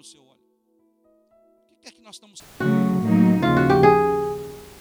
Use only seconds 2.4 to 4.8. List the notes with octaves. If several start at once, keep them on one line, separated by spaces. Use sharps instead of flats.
C#3 F#3 A3 F#4
A2 F#3 A#3 D#4
D#2 C#3 F3 F4
F#4
G4
G#4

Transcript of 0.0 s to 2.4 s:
seu óleo. O que é que nós estamos